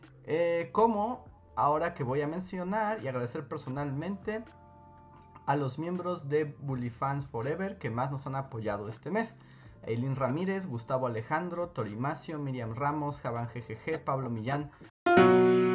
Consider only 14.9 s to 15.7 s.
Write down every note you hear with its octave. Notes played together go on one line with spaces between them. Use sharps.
F4
B2 F#3 F#4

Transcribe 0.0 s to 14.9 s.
Eh, como ahora que voy a mencionar y agradecer personalmente a los miembros de Bully Fans Forever que más nos han apoyado este mes. Eileen Ramírez, Gustavo Alejandro, Torimacio, Miriam Ramos, Javan GGG, Pablo Millán,